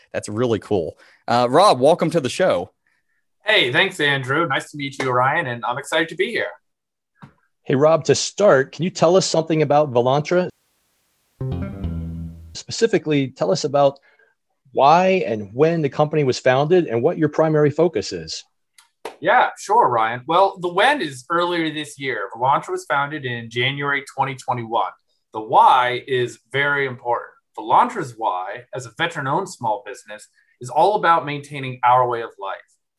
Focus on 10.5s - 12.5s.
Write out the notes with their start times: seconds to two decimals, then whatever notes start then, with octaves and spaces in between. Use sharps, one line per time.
11.41 C3
11.51 F2
11.62 G3
11.72 G2
11.83 E2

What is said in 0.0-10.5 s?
That's really cool. Uh, Rob, welcome to the show. Hey, thanks, Andrew. Nice to meet you, Ryan, and I'm excited to be here. Hey, Rob, to start, can you tell us something about Volantra?